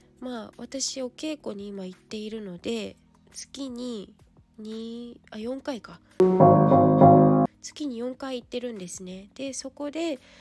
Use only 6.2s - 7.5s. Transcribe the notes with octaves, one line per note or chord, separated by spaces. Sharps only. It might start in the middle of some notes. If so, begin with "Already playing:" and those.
Already playing: F#3
G#1
G#1
G#1